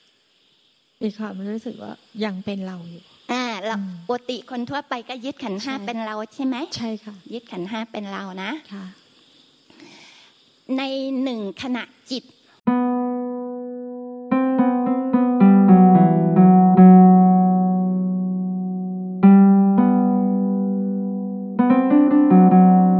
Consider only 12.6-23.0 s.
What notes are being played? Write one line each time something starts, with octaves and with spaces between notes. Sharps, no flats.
B3
C4
B3
C4
B3
G3
F#3
E3
F#3
F#3
G3
B3
B3
C4
D4
D4
F#3
F#3